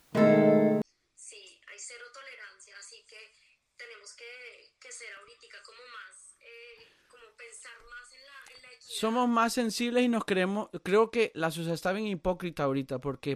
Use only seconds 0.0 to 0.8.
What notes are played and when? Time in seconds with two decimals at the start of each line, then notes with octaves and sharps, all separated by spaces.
0.15 B2 D#3 G#3 A3 E4 A4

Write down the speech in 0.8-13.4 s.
Sí, hay cero tolerancia, así que tenemos que, que ser ahorita como más, como pensar más en la, en la equidad. Somos más sensibles y nos creemos, creo que la sociedad está bien hipócrita ahorita, porque,